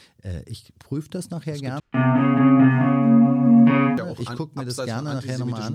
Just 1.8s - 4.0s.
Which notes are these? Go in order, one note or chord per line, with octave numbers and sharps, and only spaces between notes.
C3 B3
C#3 B3
C#3 C4
C3
B3
C#3
A#3
B3
A#3
C#3 B3